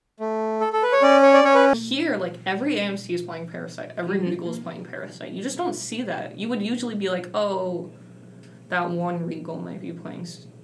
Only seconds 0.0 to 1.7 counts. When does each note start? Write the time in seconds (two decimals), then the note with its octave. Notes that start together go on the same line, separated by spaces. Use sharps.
0.20 A3
0.61 A4
0.73 A4
0.83 B4
0.93 C#5
1.02 C#4 D5
1.23 C#5
1.34 D5
1.44 C#4 C#5
1.55 B4